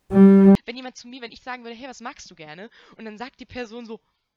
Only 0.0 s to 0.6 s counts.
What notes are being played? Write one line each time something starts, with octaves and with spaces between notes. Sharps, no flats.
G3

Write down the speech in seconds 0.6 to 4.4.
Wenn jemand zu mir, wenn ich sagen würde, hey, was magst du gerne? Und dann sagt die Person so,